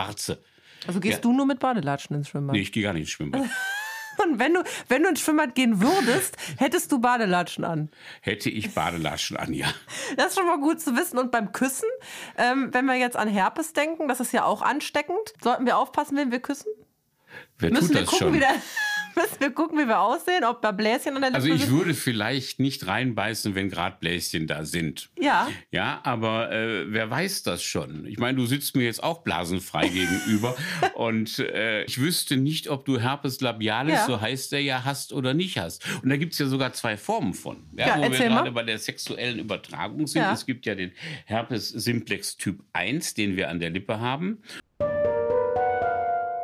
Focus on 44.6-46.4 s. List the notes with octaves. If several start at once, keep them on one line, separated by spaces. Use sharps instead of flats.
D#3 A#3 D4 D5
A#4
B4
F#5
F5